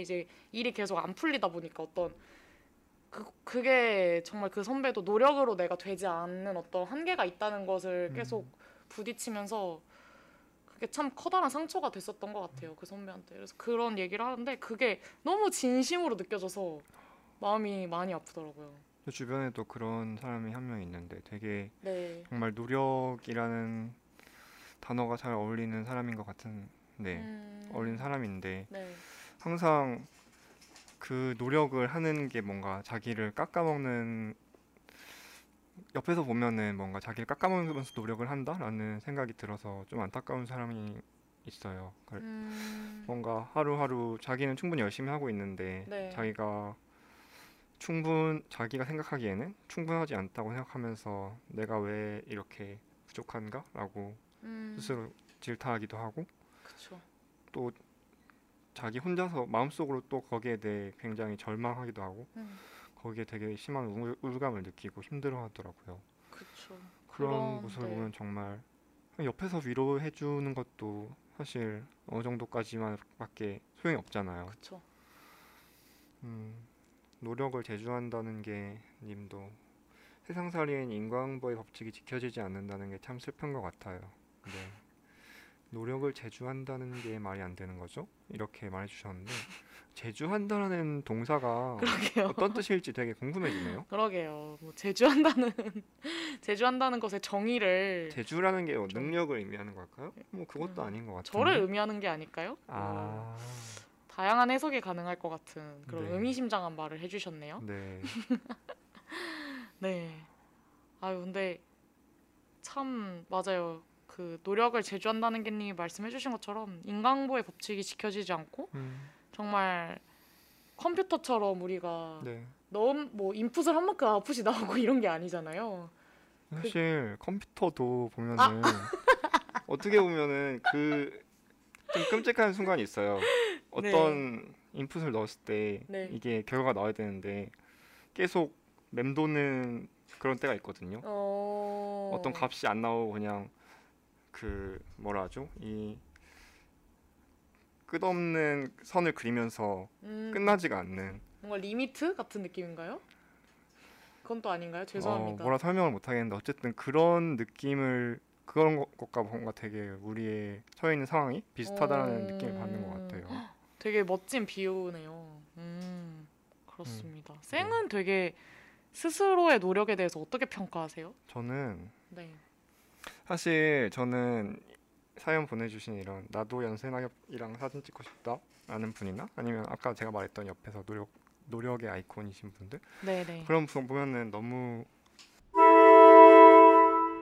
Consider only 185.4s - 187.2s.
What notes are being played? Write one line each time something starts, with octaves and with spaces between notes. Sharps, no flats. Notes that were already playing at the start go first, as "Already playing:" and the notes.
E4 G4 A4 E5 B5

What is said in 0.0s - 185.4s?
이제 일이 계속 안 풀리다 보니까 어떤 그 그게 정말 그 선배도 노력으로 내가 되지 않는 어떤 한계가 있다는 것을 음. 계속 부딪히면서 그게 참 커다란 상처가 됐었던 것 같아요 그 선배한테 그래서 그런 얘기를 하는데 그게 너무 진심으로 느껴져서 마음이 많이 아프더라고요. 저 주변에도 그런 사람이 한명 있는데 되게 네. 정말 노력이라는 단어가 잘 어울리는 사람인 것 같은 네 음, 어울리는 사람인데 네. 항상 그 노력을 하는 게 뭔가 자기를 깎아먹는 옆에서 보면은 뭔가 자기를 깎아먹으면서 노력을 한다라는 생각이 들어서 좀 안타까운 사람이 있어요. 음, 뭔가 하루하루 자기는 충분히 열심히 하고 있는데 네. 자기가 충분 자기가 생각하기에는 충분하지 않다고 생각하면서 내가 왜 이렇게 부족한가라고 음, 스스로 질타하기도 하고 그쵸. 또 자기 혼자서 마음속으로 또 거기에 대해 굉장히 절망하기도 하고 음, 거기에 되게 심한 우울, 우울감을 느끼고 힘들어하더라고요. 그쵸. 그런 모습을 네. 보면 정말 그냥 옆에서 위로해 주는 것도 사실 어느 정도까지만밖에 소용이 없잖아요. 그쵸. 음, 노력을 제주한다는 게 님도 세상살이엔 인과응보의 법칙이 지켜지지 않는다는 게참 슬픈 것 같아요. 네. 노력을 제주한다는 게 말이 안 되는 거죠? 이렇게 말해 주셨는데 제주한다라는 동사가 그러게요. 어떤 뜻일지 되게 궁금해지네요. 그러게요. 뭐 제주한다는 제주한다는 것의 정의를 제주라는 게뭐 좀- 능력을 의미하는 걸까요? 뭐 그것도 음, 아닌 것 같은데. 저를 의미하는 게 아닐까요? 뭐 아, 다양한 해석이 가능할 것 같은 그런 네. 의미심장한 말을 해주셨네요. 네. 네. 아유 근데 참 맞아요. 그 노력을 제주한다는 게 님이 말씀해주신 것처럼 인강보의 법칙이 지켜지지 않고 음, 정말 컴퓨터처럼 우리가 네. 너무 뭐 인풋을 한 만큼 아웃풋이 나오고 이런 게 아니잖아요. 사실 컴퓨터도 보면은 아! 어떻게 보면은 그좀 끔찍한 순간이 있어요. 어떤 인풋을 넣었을 때 네. 이게 결과가 나와야 되는데 계속 맴도는 그런 때가 있거든요. 어... 어떤 값이 안 나오고 그냥 그 뭐라 하죠? 이 끝없는 선을 그리면서 음, 끝나지가 않는 뭔가 limit 같은 느낌인가요? 그건 또 아닌가요? 죄송합니다. 어, 뭐라 설명을 못 하겠는데 어쨌든 그런 느낌을 그런 것- 것과 뭔가 되게 우리의 처해 있는 상황이 비슷하다는 어. 느낌을 받는 것 같아요. 되게 멋진 비유네요. 음, 그렇습니다. 네. 쌩은 되게 스스로의 노력에 대해서 어떻게 평가하세요? 저는 네. 사실 저는 사연 보내주신 이런 나도 연세나엽이랑 사진 찍고 싶다라는 분이나 아니면 아까 제가 말했던 옆에서 노력 노력의 아이콘이신 분들 네네. 그런 분 보면은 너무